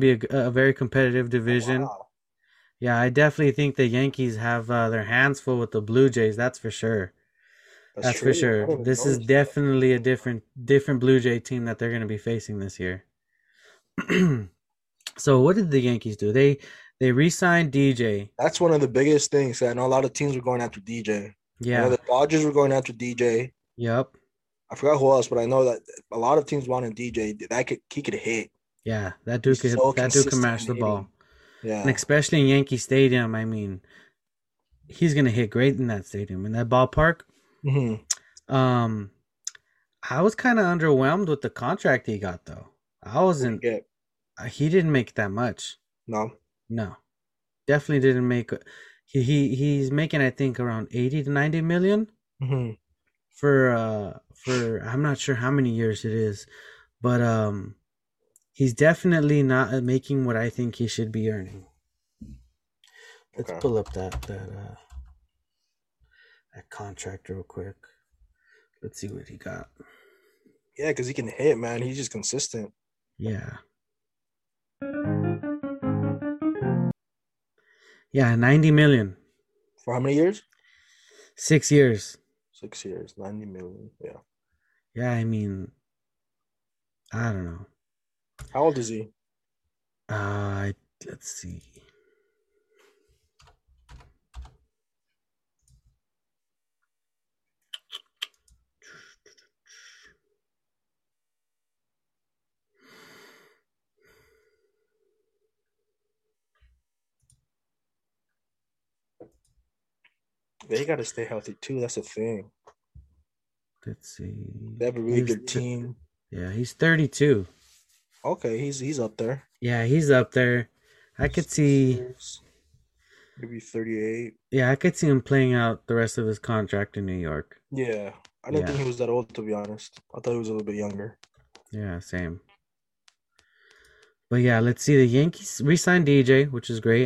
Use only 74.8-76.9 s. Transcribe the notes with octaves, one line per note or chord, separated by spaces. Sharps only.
C#4
D4
G#2 D#3 G#3 D#4
F4
D4
C#4
G#2 D#3 G#3 C4
C#4
D4
D#4
G#4
C3 F3 A#3 G4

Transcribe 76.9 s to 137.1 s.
Yeah, ninety million, For how many years? six years. Six years, ninety million. Yeah. Yeah, I mean, I don't know. How old is he? Uh, let's see. They got to stay healthy too. That's the thing. Let's see. They have a really He's good th- team. Yeah, he's thirty-two. Okay, he's he's up there. Yeah, he's up there. I could see. maybe thirty-eight. Yeah, I could see him playing out the rest of his contract in New York. Yeah, I didn't Yeah. think he was that old to be honest. I thought he was a little bit younger. Yeah, same. But yeah, let's see. The Yankees re-signed DJ, which is great,